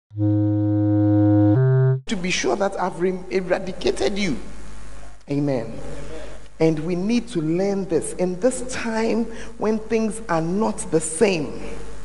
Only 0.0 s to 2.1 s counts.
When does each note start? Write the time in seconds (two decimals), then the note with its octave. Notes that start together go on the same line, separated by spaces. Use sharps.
0.13 G#2
1.55 C3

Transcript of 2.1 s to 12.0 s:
to be sure that I've eradicated you. Amen. And we need to learn this in this time when things are not the same